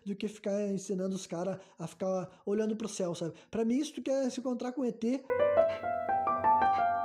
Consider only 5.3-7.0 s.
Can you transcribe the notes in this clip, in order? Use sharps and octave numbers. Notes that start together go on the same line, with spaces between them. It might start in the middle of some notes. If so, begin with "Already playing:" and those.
Already playing: B4 C5
D5
E5
F5
G5
D6
A5
G5
F5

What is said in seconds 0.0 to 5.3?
do que ficar ensinando os caras a ficar olhando pro céu, sabe? Para mim, se tu quer se encontrar com ET,